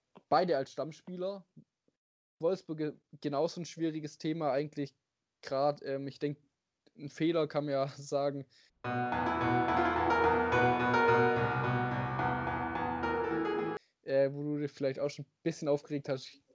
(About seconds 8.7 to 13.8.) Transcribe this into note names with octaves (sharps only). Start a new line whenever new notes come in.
B2
E2
E4
B2
E2 E4
F4
E4
E2
A#4
E2
B2 B4
B2
A#4
B2
C2
B2
C2
E2
E2
E2
E3 A#4
A4
E3
G#4
E3